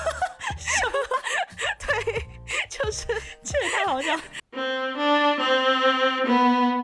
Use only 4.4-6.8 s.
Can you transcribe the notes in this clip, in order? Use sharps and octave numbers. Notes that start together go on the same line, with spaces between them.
C4
D4
C4
B3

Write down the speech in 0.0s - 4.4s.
什么？对。就是这也太好笑，